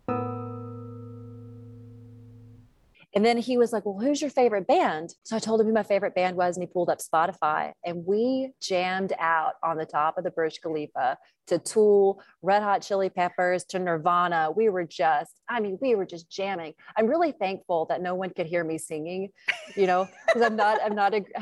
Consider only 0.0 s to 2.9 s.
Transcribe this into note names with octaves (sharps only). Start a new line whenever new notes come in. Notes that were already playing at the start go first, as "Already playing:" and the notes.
A2 B3 A#4 D#6 E6